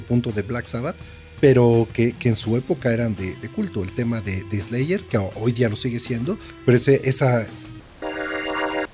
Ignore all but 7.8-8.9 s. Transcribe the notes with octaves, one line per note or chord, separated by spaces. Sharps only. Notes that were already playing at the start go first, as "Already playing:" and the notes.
D#4 G4 B4 C#5 F5 A#5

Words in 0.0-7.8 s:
punto de Black Sabbath, pero que, en su época eran de, culto. El tema de, Slayer, que hoy día lo sigue siendo, pero esa